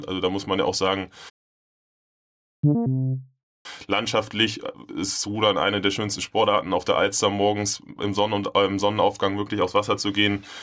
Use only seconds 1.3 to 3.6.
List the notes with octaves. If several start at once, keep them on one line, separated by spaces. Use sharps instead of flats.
D3
A#3
C3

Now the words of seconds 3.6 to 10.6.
landschaftlich ist Rudern eine der schönsten Sportarten. Auf der Alster morgens im, Sonnen und, äh, im Sonnenaufgang wirklich aufs Wasser zu gehen,